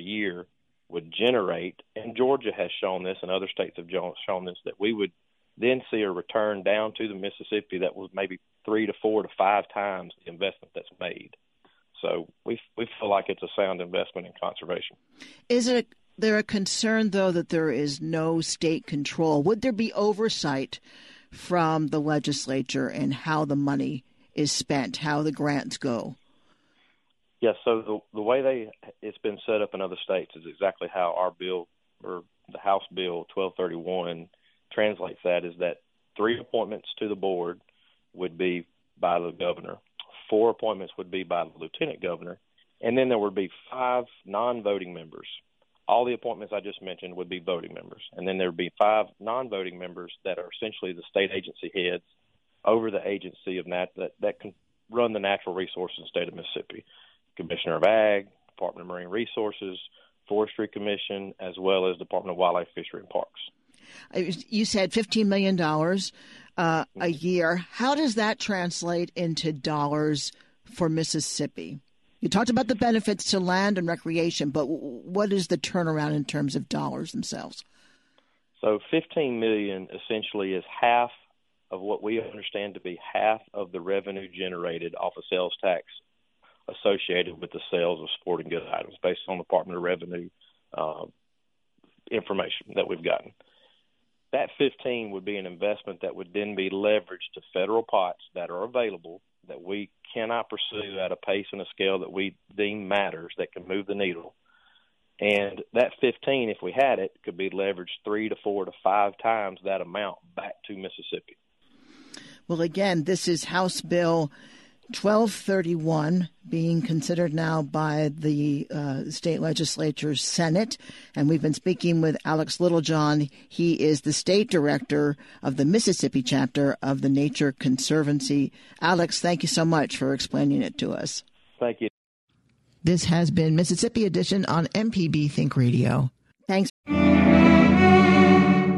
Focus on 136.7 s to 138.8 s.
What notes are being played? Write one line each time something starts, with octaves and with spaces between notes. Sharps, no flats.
E2 C#3 E3 G3 D4
E4
F#2 D3 G3 F#4